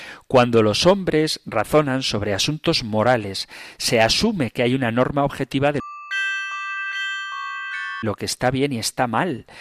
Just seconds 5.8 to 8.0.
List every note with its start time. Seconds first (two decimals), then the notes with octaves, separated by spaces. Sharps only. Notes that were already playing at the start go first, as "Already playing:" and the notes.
Already playing: D6
6.11 G6 B6 E7 G7
6.51 D6
6.92 G6 B6 E7 G7
7.32 C#6
7.72 F#6 A6 C#7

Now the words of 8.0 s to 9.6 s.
lo que está bien y está mal.